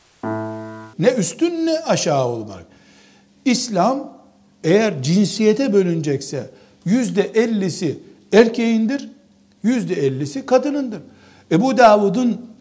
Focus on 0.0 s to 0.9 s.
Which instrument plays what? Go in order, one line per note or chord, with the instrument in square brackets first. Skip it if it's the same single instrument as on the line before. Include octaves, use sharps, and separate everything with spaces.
[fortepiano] A2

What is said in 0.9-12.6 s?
Ne üstün ne aşağı olmak. İslam eğer cinsiyete bölünecekse yüzde ellisi erkeğindir, yüzde ellisi kadınındır. Ebu Davud'un